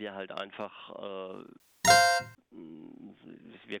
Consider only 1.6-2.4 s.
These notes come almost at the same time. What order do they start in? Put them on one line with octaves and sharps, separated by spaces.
A#5 F5 C5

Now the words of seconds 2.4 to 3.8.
wir